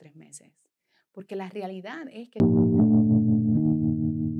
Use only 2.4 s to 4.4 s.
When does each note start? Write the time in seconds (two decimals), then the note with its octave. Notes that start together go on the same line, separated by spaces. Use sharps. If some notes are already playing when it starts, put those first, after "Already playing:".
Already playing: A2 F3 A#3 D#4 G4
2.77 A#2 A3 D4
3.54 D#3 A#3 D#4